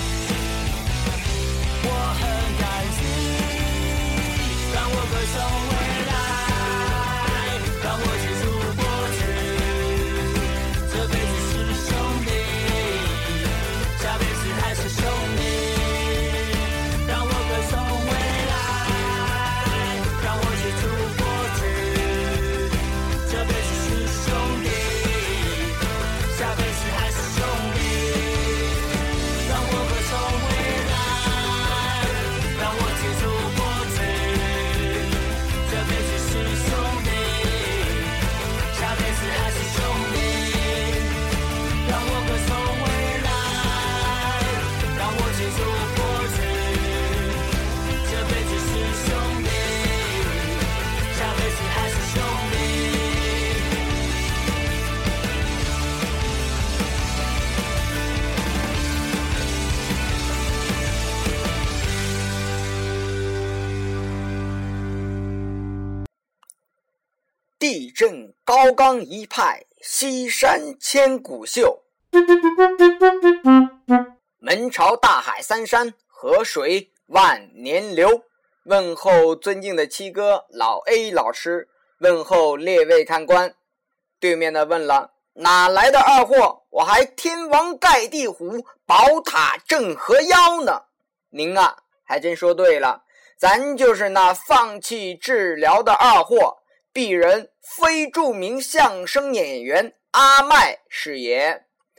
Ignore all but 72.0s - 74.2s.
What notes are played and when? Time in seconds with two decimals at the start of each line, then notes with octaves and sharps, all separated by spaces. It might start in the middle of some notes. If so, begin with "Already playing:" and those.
72.14 F4
72.28 F4
72.43 E4
72.57 F#4
72.79 F4
73.01 F#4
73.22 F4
73.45 C4
73.89 B3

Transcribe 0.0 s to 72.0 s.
震高冈一派，西山千古秀。